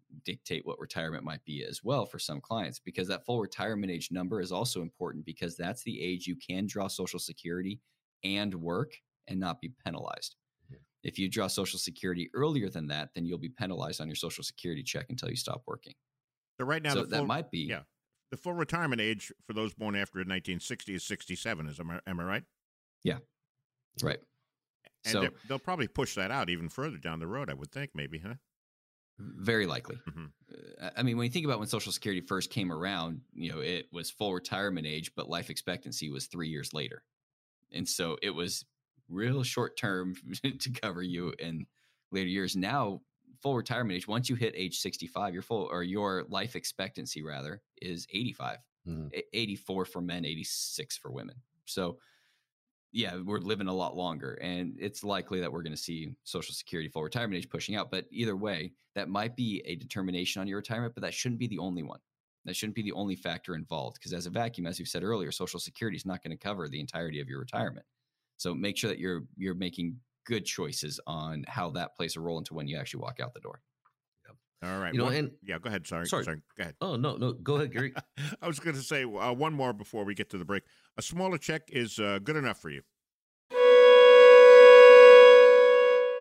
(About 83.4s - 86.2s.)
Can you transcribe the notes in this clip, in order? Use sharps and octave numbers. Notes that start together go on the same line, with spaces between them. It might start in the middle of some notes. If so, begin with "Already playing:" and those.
B4 C#5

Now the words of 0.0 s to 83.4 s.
dictate what retirement might be as well for some clients, because that full retirement age number is also important because that's the age you can draw Social Security and work and not be penalized. If you draw Social Security earlier than that, then you'll be penalized on your Social Security check until you stop working. So right now, so full, that might be yeah. The full retirement age for those born after 1960 is 67. Is am I, am I right? Yeah, right. And so they'll probably push that out even further down the road, I would think, maybe, huh? Very likely. Mm-hmm. I mean, when you think about when Social Security first came around, you know, it was full retirement age, but life expectancy was three years later. And so it was real short term to cover you in later years. Now, full retirement age, once you hit age 65, your full or your life expectancy rather is 85, mm-hmm. 84 for men, 86 for women. So yeah, we're living a lot longer, and it's likely that we're going to see Social Security full retirement age pushing out. But either way, that might be a determination on your retirement, but that shouldn't be the only one. That shouldn't be the only factor involved because, as a vacuum, as we've said earlier, Social Security is not going to cover the entirety of your retirement. So make sure that you're you're making good choices on how that plays a role into when you actually walk out the door. All right. You know, one, and yeah, go ahead. Sorry. Sorry. sorry. Go ahead. Oh, no, no. Go ahead, Gary. I was going to say uh, one more before we get to the break. A smaller check is uh, good enough for you.